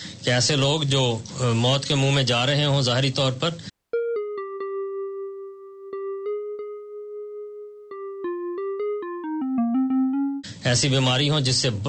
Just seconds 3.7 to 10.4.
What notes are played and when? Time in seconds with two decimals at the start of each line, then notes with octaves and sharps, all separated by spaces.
3.93 A#4
4.16 G#4
4.38 G4
4.60 G4
5.93 G4
6.26 G#4
6.59 G#4
7.91 G4
8.24 F4
8.58 G4
8.80 G#4
9.02 F4
9.24 D#4
9.41 C4
9.58 A#3
9.74 C4
9.90 C4
10.13 C#4